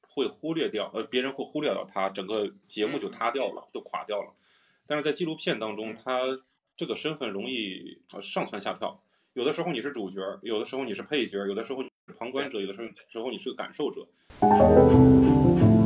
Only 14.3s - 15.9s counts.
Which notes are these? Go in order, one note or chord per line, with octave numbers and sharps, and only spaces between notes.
G#3 F#5 G#5
G5 A5
E2 C#5 D#5
G#4 A#4
C3 A4 B4
C2
G3
D3
F3
A2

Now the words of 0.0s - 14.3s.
会忽略掉，呃，别人会忽略掉他，整个节目就塌掉了，就垮掉了。但是在纪录片当中，他这个身份容易上蹿下跳。有的时候你是主角，有的时候你是配角，有的时候你是旁观者，有的时候时候你是个感受者。